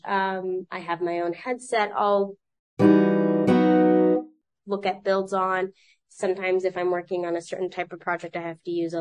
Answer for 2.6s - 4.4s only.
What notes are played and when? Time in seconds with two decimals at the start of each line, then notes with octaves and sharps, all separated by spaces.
2.79 E3 G3 D#4 F#4
3.47 F#3 B3 D#4 F#4